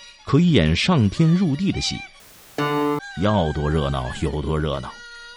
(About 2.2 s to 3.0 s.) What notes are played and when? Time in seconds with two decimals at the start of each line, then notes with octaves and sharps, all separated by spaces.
2.58 D3